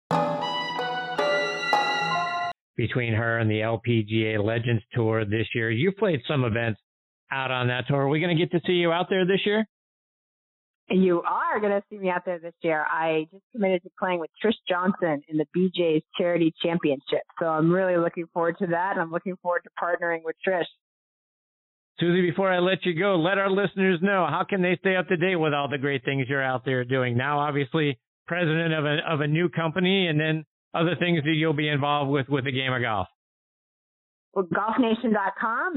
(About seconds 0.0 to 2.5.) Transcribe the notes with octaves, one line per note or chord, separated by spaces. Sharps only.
E3 B3 D4 G#4
B5
B4 F#5
F3 G#4 D5 F6 B6
F#3 G#4 G#5
F5 C6